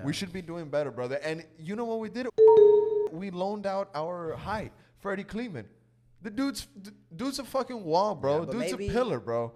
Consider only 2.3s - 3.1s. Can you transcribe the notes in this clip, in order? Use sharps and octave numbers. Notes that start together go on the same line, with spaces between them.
A4
A#5
G#4